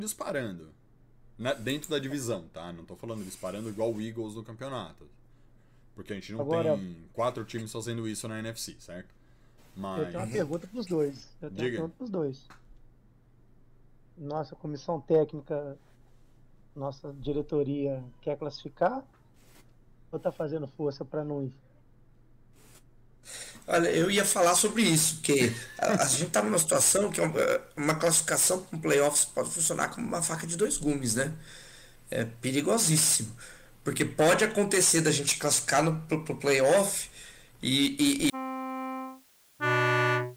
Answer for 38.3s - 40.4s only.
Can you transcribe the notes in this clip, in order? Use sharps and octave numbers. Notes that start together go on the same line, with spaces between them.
C4
B2 D4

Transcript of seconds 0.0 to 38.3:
disparando. Na- dentro da divisão, tá? Não tô falando disparando igual o Eagles no campeonato. Porque a gente não Agora- tem quatro times fazendo isso na NFC, certo? Eu Mas. tenho uma pergunta para os dois. Eu tenho Diga. uma pergunta para os dois. Nossa comissão técnica, nossa diretoria quer classificar ou tá fazendo força para não ir? Olha, eu ia falar sobre isso, porque a, a gente tá numa situação que é uma, uma classificação com playoffs pode funcionar como uma faca de dois gumes, né? É perigosíssimo. Porque pode acontecer da gente classificar no, pro, pro playoff e, e,